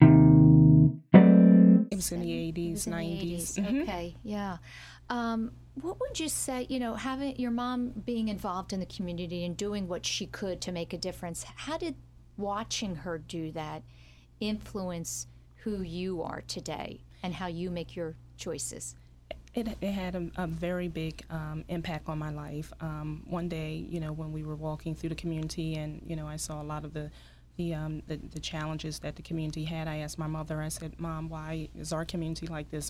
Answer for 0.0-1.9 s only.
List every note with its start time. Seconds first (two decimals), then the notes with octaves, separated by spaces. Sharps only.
0.02 D#2 C3 D#3
1.14 F#3 G#3 A3 C4 B4 D5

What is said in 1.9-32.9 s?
It was in the 80s, 90s. Mm-hmm. Okay, yeah. Um, what would you say, you know, having your mom being involved in the community and doing what she could to make a difference, how did watching her do that influence who you are today and how you make your choices? It, it had a, a very big um, impact on my life. Um, one day, you know, when we were walking through the community, and you know, I saw a lot of the the, um, the, the challenges that the community had. I asked my mother. I said, "Mom, why is our community like this,